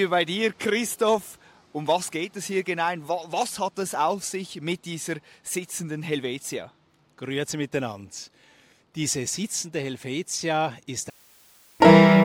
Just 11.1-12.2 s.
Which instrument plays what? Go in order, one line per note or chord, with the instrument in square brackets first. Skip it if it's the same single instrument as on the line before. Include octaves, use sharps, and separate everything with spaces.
[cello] E3 G3 [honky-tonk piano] E4 A#4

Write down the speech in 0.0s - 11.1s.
wir bei dir, Christoph. Um was geht es hier genau? Was hat es auf sich mit dieser sitzenden Helvetia? Grüezi miteinander. Diese sitzende Helvetia ist